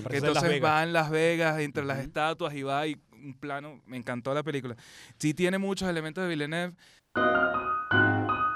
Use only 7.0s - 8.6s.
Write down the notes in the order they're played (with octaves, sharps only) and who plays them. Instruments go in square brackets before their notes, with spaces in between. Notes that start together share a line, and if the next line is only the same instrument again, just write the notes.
[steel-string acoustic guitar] F#3 C4 F4 C5 D#5 [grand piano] F#6
[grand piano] F6
D#6
[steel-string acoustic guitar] G#2 F3 C4 F#4 [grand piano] F#6
[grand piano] D#6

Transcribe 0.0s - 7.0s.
que entonces va en Las Vegas entre las estatuas y va y un plano, me encantó la película. Sí tiene muchos elementos de Villeneuve.